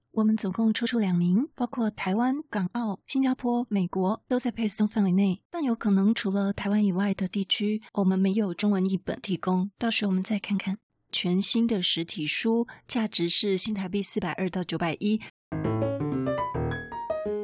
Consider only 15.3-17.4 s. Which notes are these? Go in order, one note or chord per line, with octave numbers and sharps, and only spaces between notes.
G#1
A2
C#4
D3
C3
D5
B5
D#1
G#6
A#5
D#5
G#3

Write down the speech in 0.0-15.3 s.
我们总共抽出两名，包括台湾、港澳、新加坡、美国都在配送范围内，但有可能除了台湾以外的地区，我们没有中文译本提供。到时候我们再看看。全新的实体书，价值是新台币四百二到九百一。